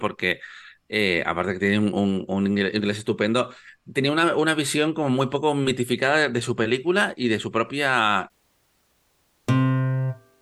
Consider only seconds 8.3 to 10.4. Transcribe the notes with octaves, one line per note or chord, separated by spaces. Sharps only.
C3